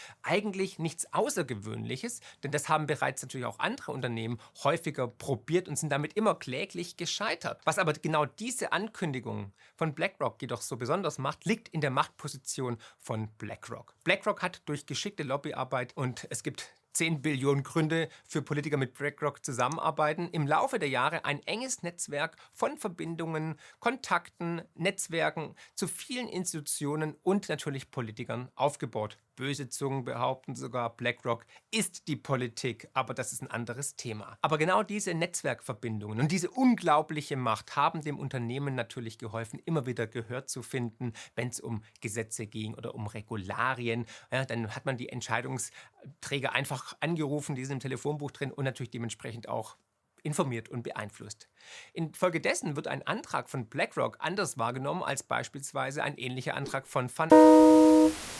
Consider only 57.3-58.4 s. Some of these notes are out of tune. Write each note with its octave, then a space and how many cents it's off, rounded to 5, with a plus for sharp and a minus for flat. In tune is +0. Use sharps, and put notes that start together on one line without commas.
D#4 +0 B4 +0